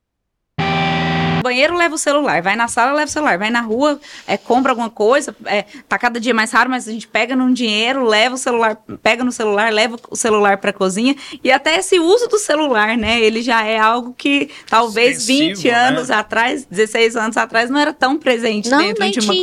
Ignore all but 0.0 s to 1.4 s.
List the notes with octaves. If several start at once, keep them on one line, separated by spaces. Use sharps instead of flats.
E2 G4